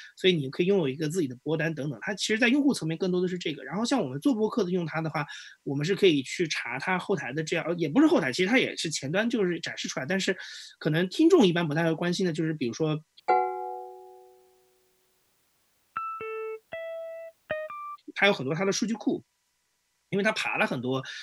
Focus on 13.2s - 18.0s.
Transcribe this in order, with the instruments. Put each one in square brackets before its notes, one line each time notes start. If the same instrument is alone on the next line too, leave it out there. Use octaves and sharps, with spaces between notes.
[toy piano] F#4 B4 F#5 G#5
[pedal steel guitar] E6
A4
E5
D#5
D6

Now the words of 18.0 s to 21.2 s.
它有很多它的数据库。因为它爬了很多，